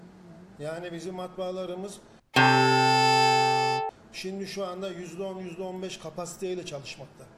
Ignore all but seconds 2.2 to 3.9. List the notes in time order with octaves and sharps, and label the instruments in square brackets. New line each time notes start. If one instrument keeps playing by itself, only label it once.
[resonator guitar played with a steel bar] C3 [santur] G4 C#5 G5 [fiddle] A4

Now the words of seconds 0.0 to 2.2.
Yani bizim matbaalarımız